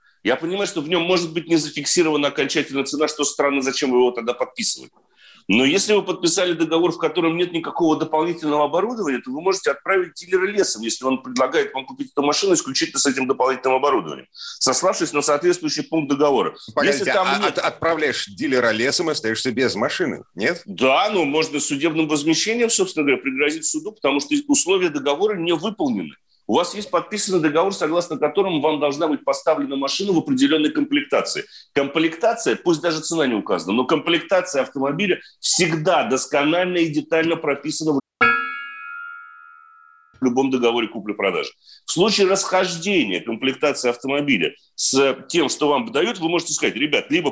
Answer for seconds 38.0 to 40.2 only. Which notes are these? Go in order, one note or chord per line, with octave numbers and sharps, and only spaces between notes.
E6 F6 G#6 C#7 D#7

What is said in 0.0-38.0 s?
я понимаю, что в нем может быть не зафиксирована окончательная цена, что странно, зачем вы его тогда подписывать. Но если вы подписали договор, в котором нет никакого дополнительного оборудования, то вы можете отправить дилера лесом, если он предлагает вам купить эту машину исключительно с этим дополнительным оборудованием, сославшись на соответствующий пункт договора. Погодите, если там а, нет... отправляешь дилера лесом и остаешься без машины, нет? Да, но можно судебным возмещением, собственно говоря, пригрозить суду, потому что условия договора не выполнены. У вас есть подписанный договор, согласно которому вам должна быть поставлена машина в определенной комплектации. Комплектация, пусть даже цена не указана, но комплектация автомобиля всегда досконально и детально прописана в